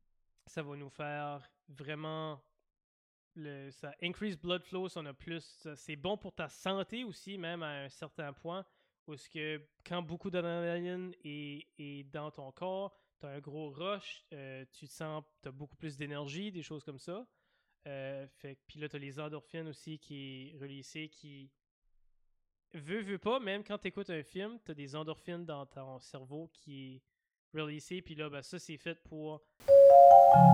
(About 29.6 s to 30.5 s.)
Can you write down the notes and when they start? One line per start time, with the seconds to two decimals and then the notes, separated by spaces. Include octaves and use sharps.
29.68 C#5
29.90 F5
30.11 G5
30.31 C#3 F3 G#5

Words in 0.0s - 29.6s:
ça va nous faire vraiment le, ça increase blood flow, ça, on a plus, c'est bon pour ta santé aussi, même à un certain point, parce que quand beaucoup d'adrénaline est, est dans ton corps, tu as un gros rush, tu te sens, tu as beaucoup plus d'énergie, des choses comme ça. Euh, fait, puis là, tu as les endorphines aussi qui est releasé, qui veut, veut pas, même quand tu écoutes un film, tu as des endorphines dans ton cerveau qui est releasé, puis là, ben, ça, c'est fait pour